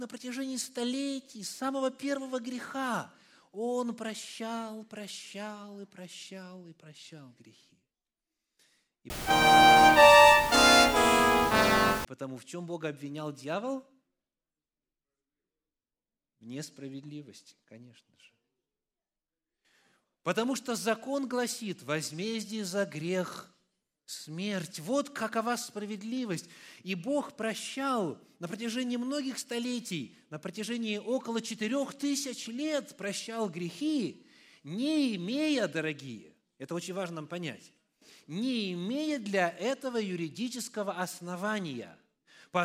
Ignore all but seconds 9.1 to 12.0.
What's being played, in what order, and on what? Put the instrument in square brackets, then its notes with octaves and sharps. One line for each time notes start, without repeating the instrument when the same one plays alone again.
[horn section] A#2 D#3 F3 D#4 G5
D5 A5 A#5
B3 C#4 D#4 F4 A4 F5
A#3 B3 E4 G#4
G2 C3 D#3 F3 A3